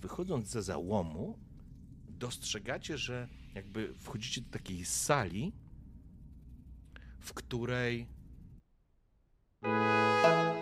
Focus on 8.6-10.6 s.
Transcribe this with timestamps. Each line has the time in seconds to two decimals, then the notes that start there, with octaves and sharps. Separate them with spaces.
9.64 A2 G#4 B4
10.24 E3 A3 E4 E5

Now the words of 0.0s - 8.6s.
wychodząc ze załomu, dostrzegacie, że jakby wchodzicie do takiej sali, w której